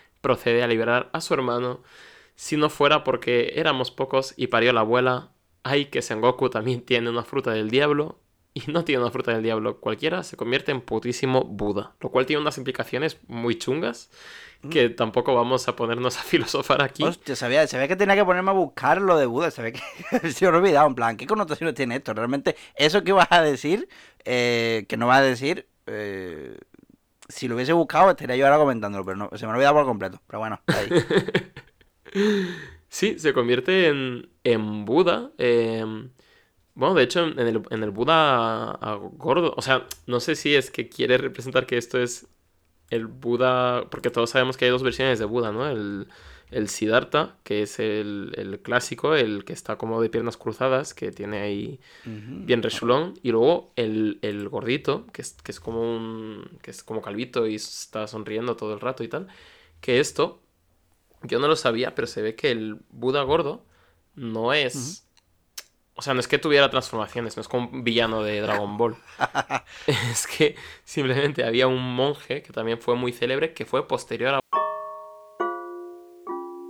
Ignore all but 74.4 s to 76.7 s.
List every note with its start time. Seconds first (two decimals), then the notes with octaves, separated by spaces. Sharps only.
74.53 G#4 D#5 A#5 C#6
75.40 F4 G#4 C5 F5
76.27 C#4 F4 G#4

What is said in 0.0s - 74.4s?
procede a liberar a su hermano. Si no fuera porque éramos pocos y parió la abuela, hay que Sengoku también tiene una fruta del diablo y no tiene una fruta del diablo cualquiera, se convierte en putísimo Buda, lo cual tiene unas implicaciones muy chungas que mm. tampoco vamos a ponernos a filosofar aquí. Hostia, sabía, sabía que tenía que ponerme a buscar lo de Buda, sabía que se me olvidado, en plan, ¿qué connotaciones tiene esto? Realmente, eso que vas a decir, eh, que no vas a decir, eh, si lo hubiese buscado estaría yo ahora comentándolo, pero no, se me ha olvidado por completo, pero bueno, ahí. Sí, se convierte en, en Buda. Em, bueno, de hecho, en el, en el Buda gordo. O sea, no sé si es que quiere representar que esto es el Buda. Porque todos sabemos que hay dos versiones de Buda, ¿no? El, el Siddhartha, que es el, clásico, el que está como de piernas cruzadas, que tiene ahí bien resulón. Y luego el, el gordito, que es, que es como un. que es como calvito y está sonriendo todo el rato y tal. Que esto yo no lo sabía, pero se ve que el Buda gordo no es... O sea, no es que tuviera transformaciones, no es como un villano de Dragon Ball. es que simplemente había un monje que también fue muy célebre, que fue posterior a